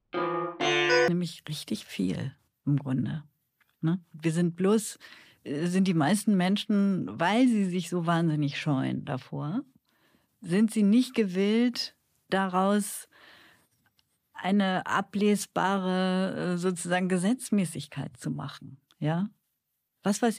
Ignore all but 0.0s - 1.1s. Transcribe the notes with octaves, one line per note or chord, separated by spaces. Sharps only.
E3 F3
D3 F4
B4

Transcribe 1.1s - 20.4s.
nämlich richtig viel im Grunde. Ne? Wir sind bloß, äh, sind die meisten Menschen, weil sie sich so wahnsinnig scheuen davor, sind sie nicht gewillt, daraus eine ablesbare äh, sozusagen Gesetzmäßigkeit zu machen. Ja, was weiß